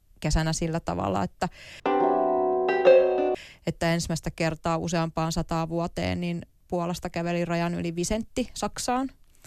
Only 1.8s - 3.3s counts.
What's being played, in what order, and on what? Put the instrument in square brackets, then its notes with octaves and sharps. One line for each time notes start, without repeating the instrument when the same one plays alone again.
[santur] B3 C4 G4 [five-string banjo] D4
[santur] F#3 E5
[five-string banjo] G4
[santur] F#4 D#5 [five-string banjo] C5 C#5
[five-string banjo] D4